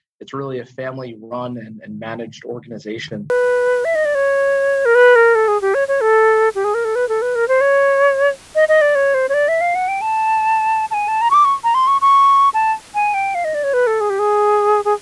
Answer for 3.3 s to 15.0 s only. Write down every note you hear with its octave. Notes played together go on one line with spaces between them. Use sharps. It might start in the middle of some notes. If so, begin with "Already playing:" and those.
Already playing: B4
E5
D#5
D5
C#5
A#4
B4
A#4
A4
G#4
G4
C#5
C#5
A4
G4
G#4
A#4
A4
B4
A4
B4
A#4
C5
C#5
D#5
D#5
D5
C#5
C5
C#5
D5
E5
F5
F#5
G5
A5
A5
G#5
A5
A#5
C#6
D6
C#6
A#5
C6
C#6
C#6
A5
G#5
G5
F5
D#5
D5
C#5
B4
A4
G#4
G4
G#4
G#4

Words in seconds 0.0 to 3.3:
it's really a family run and, and managed organization.